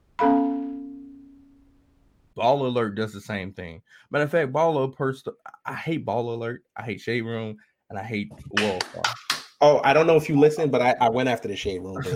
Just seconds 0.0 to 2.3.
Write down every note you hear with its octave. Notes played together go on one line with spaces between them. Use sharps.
B3 C#4 A4 F5 B5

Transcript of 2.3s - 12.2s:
Baller Alert does the same thing. Matter of fact, Baller Alert. Pers- I hate Baller Alert. I hate Shade Room, and I hate Wallflower. Oh, I don't know if you listened, but I, I went after the shade room.